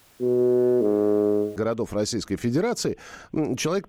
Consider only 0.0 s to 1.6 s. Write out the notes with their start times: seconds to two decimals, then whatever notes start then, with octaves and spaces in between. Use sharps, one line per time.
0.20 B2
0.81 G#2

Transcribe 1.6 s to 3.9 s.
городов Российской Федерации. Человек